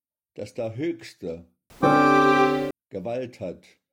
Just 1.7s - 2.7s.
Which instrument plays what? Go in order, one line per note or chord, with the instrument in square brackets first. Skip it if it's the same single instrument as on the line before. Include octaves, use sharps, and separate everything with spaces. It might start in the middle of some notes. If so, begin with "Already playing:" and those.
[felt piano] D3 C#4 A4 [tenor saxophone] C4 [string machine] G4 [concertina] G5 D6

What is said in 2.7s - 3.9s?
Gewalt hat